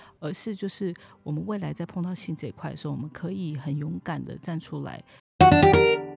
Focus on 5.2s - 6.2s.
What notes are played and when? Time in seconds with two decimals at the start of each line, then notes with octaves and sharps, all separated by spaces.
5.41 F#4
5.51 D4
5.62 G4
5.73 A#4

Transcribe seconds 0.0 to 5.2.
而是就是我们未来在碰到性这一块的时候，我们可以很勇敢的站出来